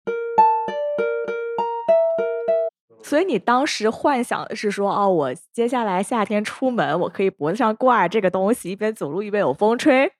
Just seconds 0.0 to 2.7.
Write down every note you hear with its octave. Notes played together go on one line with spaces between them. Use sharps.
A#4
A5
D5
A#4
A#4
A#5
E5
A#4
E5